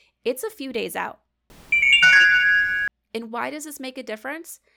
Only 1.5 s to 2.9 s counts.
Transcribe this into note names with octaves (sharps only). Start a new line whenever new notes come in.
D7
C#7
F7
F#6
G#6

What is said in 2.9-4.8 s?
And why does this make a difference?